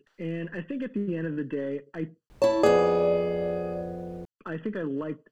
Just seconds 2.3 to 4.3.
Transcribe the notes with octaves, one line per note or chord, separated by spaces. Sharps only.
E4 C#5 A5
F2 B3 G#4 D5